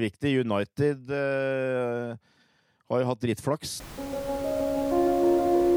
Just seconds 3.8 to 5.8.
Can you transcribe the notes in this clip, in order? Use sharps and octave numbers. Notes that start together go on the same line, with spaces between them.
C#4
C#4
C#4
D#5
C#4
C#4
F4
F4
A#3
F4
B4